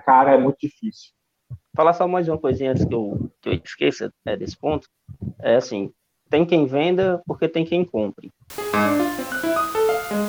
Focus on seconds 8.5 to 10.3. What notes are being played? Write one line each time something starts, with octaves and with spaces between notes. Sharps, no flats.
G#4
G#2
D4
F4
C4
F#6
E4
D#6
A4
F5
G#3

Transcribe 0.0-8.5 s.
a cara é muito difícil. Falar só mais uma coisinha antes que eu, que eu esqueça é, desse ponto. É assim, tem quem venda porque tem quem compre.